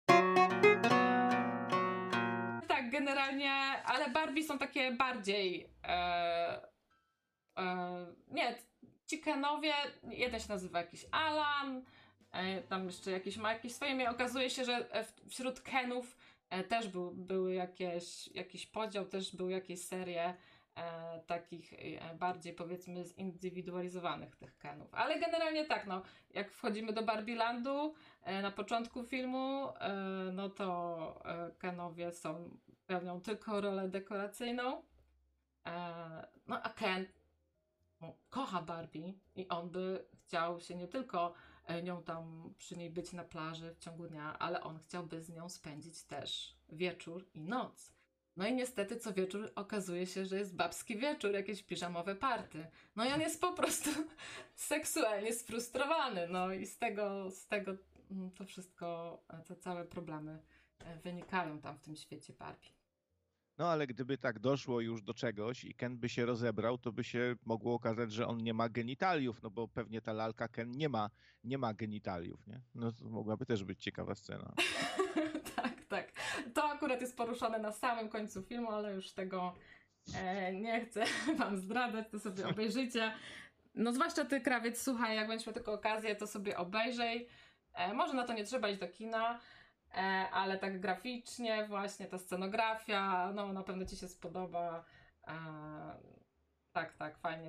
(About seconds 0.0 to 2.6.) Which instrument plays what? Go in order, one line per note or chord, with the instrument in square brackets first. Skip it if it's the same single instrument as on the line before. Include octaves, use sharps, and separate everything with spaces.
[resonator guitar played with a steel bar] F#3 F4
F#4
A#2
G#4
A#3
F#3 B3
A#2
F#3
A#2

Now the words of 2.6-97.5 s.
tak, generalnie, ale Barbie są takie bardziej. nie, ci Kenowie, jeden się nazywa jakiś Alan, e, tam jeszcze jakiś ma jakieś swoje imię. Okazuje się, że e, wśród Kenów e, też był, były jakieś, jakiś podział, też były jakieś serie e, takich e, bardziej powiedzmy zindywidualizowanych tych Kenów. Ale generalnie tak, no, jak wchodzimy do Barbielandu e, na początku filmu, no to Kenowie są, pełnią tylko rolę dekoracyjną. no a Ken kocha Barbie i on by chciał się nie tylko e, nią tam przy niej być na plaży w ciągu dnia, ale on chciałby z nią spędzić też wieczór i noc. No i niestety co wieczór okazuje się, że jest babski wieczór, jakieś piżamowe party. No i on jest po prostu seksualnie sfrustrowany. No i z tego, z tego mm, to wszystko, e, te całe problemy e, wynikają tam w tym świecie Barbie. No ale gdyby tak doszło już do czegoś i Ken by się rozebrał, to by się mogło okazać, że on nie ma genitaliów, no bo pewnie ta lalka Ken nie ma, nie ma genitaliów, nie? No to mogłaby też być ciekawa scena. tak, tak. To akurat jest poruszone na samym końcu filmu, ale już tego e, nie chcę wam zdradzać, to sobie obejrzyjcie. No zwłaszcza ty, krawiec, słuchaj, jak będziesz miał tylko okazję, to sobie obejrzyj. E, może na to nie trzeba iść do kina. E, ale tak graficznie właśnie ta scenografia, no na pewno Ci się spodoba. E, tak, tak, fajnie,